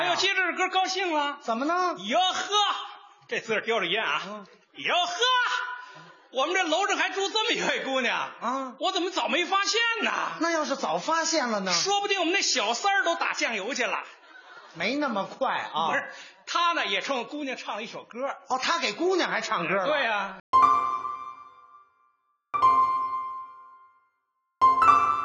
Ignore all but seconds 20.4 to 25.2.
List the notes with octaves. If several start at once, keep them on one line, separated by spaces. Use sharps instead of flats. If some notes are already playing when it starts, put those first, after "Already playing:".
C6
D6
D6
C6
C6
E6
D6